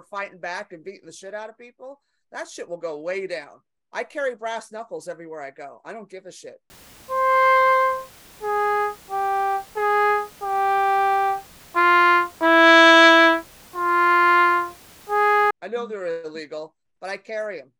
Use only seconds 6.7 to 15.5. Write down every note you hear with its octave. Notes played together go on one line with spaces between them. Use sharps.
C5
G#4
G4
G#4
G4
F4
E4
F4
G#4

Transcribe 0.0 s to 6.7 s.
fighting back and beating the shit out of people, that shit will go way down. I carry brass knuckles everywhere I go. I don't give a shit.